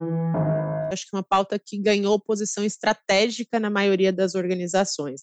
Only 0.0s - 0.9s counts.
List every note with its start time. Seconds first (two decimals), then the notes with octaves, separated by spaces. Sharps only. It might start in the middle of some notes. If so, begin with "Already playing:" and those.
Already playing: E3
0.34 G#1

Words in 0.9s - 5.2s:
Acho que é uma pauta que ganhou posição estratégica na maioria das organizações.